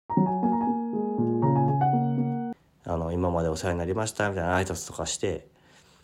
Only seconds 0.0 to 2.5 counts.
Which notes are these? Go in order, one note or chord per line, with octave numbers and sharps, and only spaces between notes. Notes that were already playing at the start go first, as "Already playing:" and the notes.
A#5
F#3
G#5
A#3 G#5
A#5
G#5
A#3
G#3
A#2
C#3 A#5
G#5
C#3 G#5
F#5
A#3
A#3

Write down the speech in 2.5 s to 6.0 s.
あの今までお世話になりましたみたいな挨拶とかして、